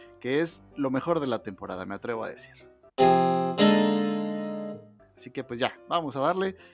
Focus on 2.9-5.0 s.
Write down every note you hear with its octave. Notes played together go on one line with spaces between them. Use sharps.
C3 F3 G#4
D3 G#3 A#3 D#4 A4